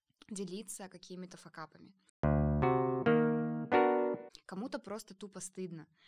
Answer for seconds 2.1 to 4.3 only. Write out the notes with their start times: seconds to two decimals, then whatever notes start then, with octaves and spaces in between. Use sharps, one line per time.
2.23 D2
2.62 C3 F#4
3.06 D#3 A#3
3.72 B3 D4 F#4 A#4